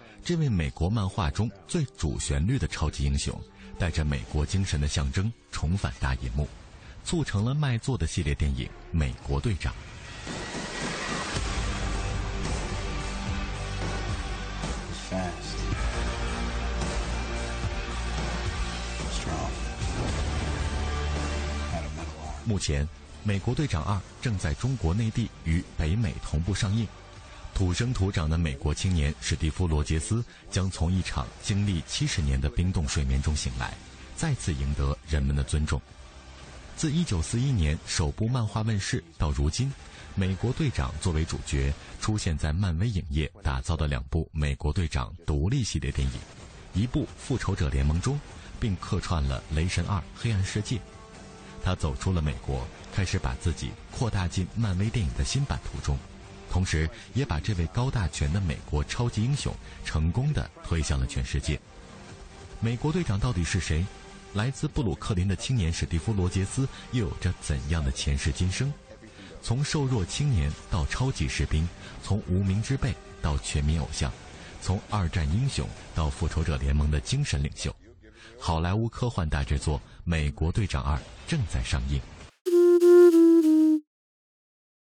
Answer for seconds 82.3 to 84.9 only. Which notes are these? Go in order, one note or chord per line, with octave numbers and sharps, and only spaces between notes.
F#4
F4
F4
E4
D#4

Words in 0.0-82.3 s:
这位美国漫画中最主旋律的超级英雄，带着美国精神的象征重返大银幕，促成了卖座的系列电影《美国队长》。目前，《美国队长二》正在中国内地与北美同步上映。土生土长的美国青年史蒂夫·罗杰斯将从一场经历七十年的冰冻睡眠中醒来，再次赢得人们的尊重。自1941年首部漫画问世到如今，美国队长作为主角出现在漫威影业打造的两部美国队长独立系列电影，一部《复仇者联盟》中，并客串了《雷神二：黑暗世界》。他走出了美国，开始把自己扩大进漫威电影的新版图中，同时也把这位高大全的美国超级英雄成功的推向了全世界。美国队长到底是谁？来自布鲁克林的青年史蒂夫·罗杰斯又有着怎样的前世今生？从瘦弱青年到超级士兵，从无名之辈到全民偶像，从二战英雄到复仇者联盟的精神领袖，好莱坞科幻大制作《美国队长二》正在上映。